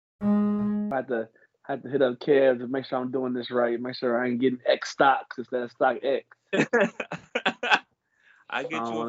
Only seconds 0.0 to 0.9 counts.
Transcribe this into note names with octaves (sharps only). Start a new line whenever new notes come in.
G#3